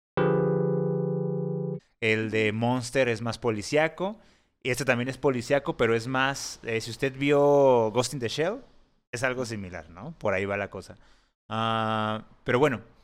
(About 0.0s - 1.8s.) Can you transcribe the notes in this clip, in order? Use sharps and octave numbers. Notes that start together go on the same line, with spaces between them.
D3 F3 G4 G#4 B4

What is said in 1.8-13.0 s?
El de Monster es más policiaco. Y este también es policiaco, pero es más, eh, si usted vio Ghost in the Shell, es algo similar, ¿no? Por ahí va la cosa. Ah, pero bueno,